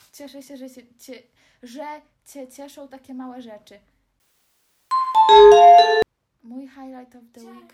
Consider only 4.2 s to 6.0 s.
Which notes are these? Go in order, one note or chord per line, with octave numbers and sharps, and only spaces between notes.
C6
A5
G#4
F5
A4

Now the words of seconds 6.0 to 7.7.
Mój highlight of the week.